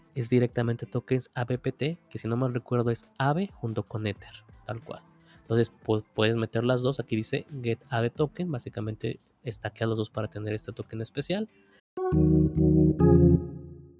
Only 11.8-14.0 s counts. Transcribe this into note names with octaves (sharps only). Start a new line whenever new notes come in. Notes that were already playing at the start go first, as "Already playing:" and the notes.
F#4
D#2 D#3 F#3
D#2 D#3 F#3
E2 C#3 F3 G#4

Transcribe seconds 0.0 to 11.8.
es directamente tokens ABPT, que si no mal recuerdo es AVE junto con Ether tal cual. Entonces puedes meter las dos. Aquí dice get AVE token. Básicamente estaquea los dos para tener este token especial.